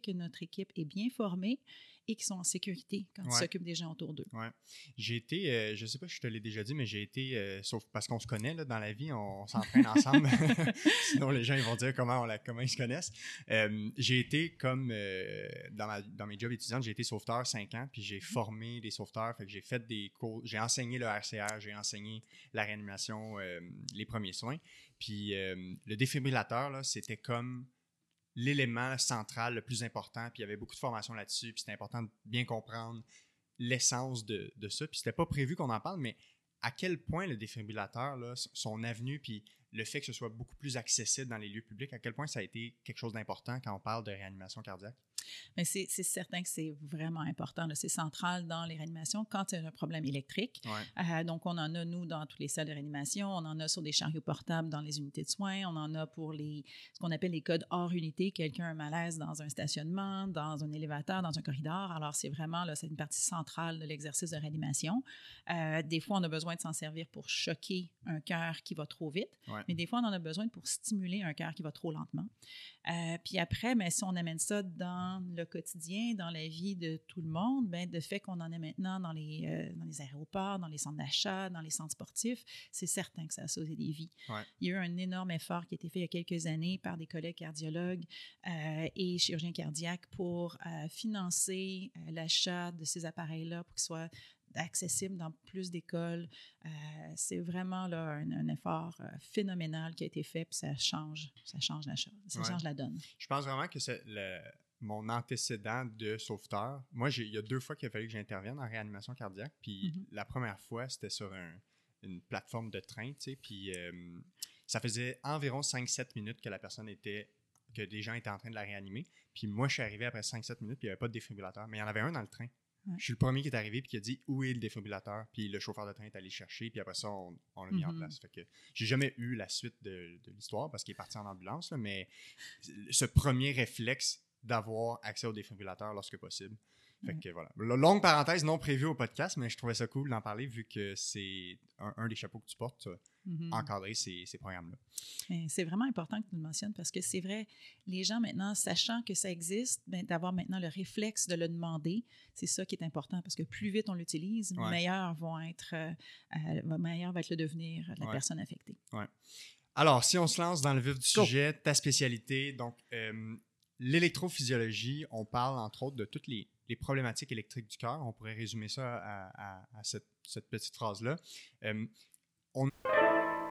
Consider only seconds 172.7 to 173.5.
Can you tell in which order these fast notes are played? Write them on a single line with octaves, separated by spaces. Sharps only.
C5 D#5 D5 A4 E4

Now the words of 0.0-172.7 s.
que notre équipe est bien formée et qu'ils sont en sécurité quand ils s'occupent des gens autour d'eux. Ouais. J'ai été, euh, je ne sais pas si je te l'ai déjà dit, mais j'ai été, euh, sauf parce qu'on se connaît là, dans la vie, on, s'entraîne ensemble. Sinon, les gens ils vont dire comment, on la, comment ils se connaissent. j'ai été comme dans, ma, dans mes jobs étudiants, j'ai été sauveteur cinq ans, puis j'ai formé des sauveteurs. Fait que j'ai fait des cours, j'ai enseigné le RCR, j'ai enseigné la réanimation les premiers soins. Puis euh, le défibrillateur, c'était comme l'élément central le plus important. Puis il y avait beaucoup de formation là-dessus. Puis c'était important de bien comprendre l'essence de, de ça. Puis c'était pas prévu qu'on en parle, mais à quel point le défibrillateur, son avenue, puis le fait que ce soit beaucoup plus accessible dans les lieux publics, à quel point ça a été quelque chose d'important quand on parle de réanimation cardiaque? Mais c'est certain que c'est vraiment important. C'est central dans les réanimations quand il y a un problème électrique. Euh, donc, on en a, nous, dans toutes les salles de réanimation. On en a sur des chariots portables dans les unités de soins. On en a pour les, ce qu'on appelle les codes hors unité. Quelqu'un a un malaise dans un stationnement, dans un élévateur, dans un corridor. Alors, c'est vraiment, là, c'est une partie centrale de l'exercice de réanimation. Euh, des fois, on a besoin de s'en servir pour choquer un cœur qui va trop vite. Mais des fois, on en a besoin pour stimuler un cœur qui va trop lentement. Euh, puis après, mais si on amène ça dans le quotidien, dans la vie de tout le monde, ben, de fait qu'on en est maintenant dans les, euh, dans les aéroports, dans les centres d'achat, dans les centres sportifs, c'est certain que ça a sauvé des vies. Il y a eu un énorme effort qui a été fait il y a quelques années par des collègues cardiologues euh, et chirurgiens cardiaques pour euh, financer l'achat de ces appareils-là pour qu'ils soient accessibles dans plus d'écoles. c'est vraiment là, un, effort phénoménal qui a été fait, puis ça change, ça change la chose, ça change la donne. Je pense vraiment que c'est le, mon antécédent de sauveteur. Moi, il y a deux fois qu'il a fallu que j'intervienne en réanimation cardiaque. Puis mhm. la première fois, c'était sur une plateforme de train, tu sais. Puis euh, ça faisait environ 5-7 minutes que la personne était, que des gens étaient en train de la réanimer. Puis moi, je suis arrivé après 5-7 minutes, puis il n'y avait pas de défibrillateur. Mais il y en avait un dans le train. Je suis le premier qui est arrivé puis qui a dit où est le défibrillateur. Puis le chauffeur de train est allé chercher. Puis après ça, on, l'a mis en mhm. place. Fait que j'ai jamais eu la suite de, l'histoire parce qu'il est parti en ambulance. mais ce premier réflexe d'avoir accès au défibrillateur lorsque possible. Fait que voilà. Longue parenthèse non prévue au podcast, mais je trouvais ça cool d'en parler vu que c'est un, des chapeaux que tu portes, mm-hmm. encadrer ces, ces programmes-là. C'est vraiment important que tu le mentionnes parce que c'est vrai, les gens maintenant, sachant que ça existe, ben, d'avoir maintenant le réflexe de le demander, c'est ça qui est important parce que plus vite on l'utilise, meilleur, vont être, euh, euh, meilleur va être le devenir de la personne affectée. Ouais. Alors, si on se lance dans le vif du sujet, ta spécialité, donc euh, l'électrophysiologie, on parle entre autres de toutes les, problématiques électriques du cœur. On pourrait résumer ça à, cette, petite phrase-là. Euh, on